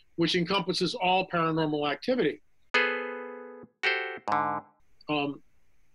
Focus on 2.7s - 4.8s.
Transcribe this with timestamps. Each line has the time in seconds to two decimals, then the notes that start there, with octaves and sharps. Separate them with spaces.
2.74 B3 G#4 A4 B4 C5
3.83 F#4 G4 A4 C5
4.28 G#2 D3